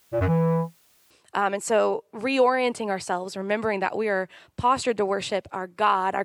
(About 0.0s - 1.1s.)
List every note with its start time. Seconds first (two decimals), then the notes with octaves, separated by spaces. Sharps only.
0.12 A#2
0.20 F#2
0.27 E3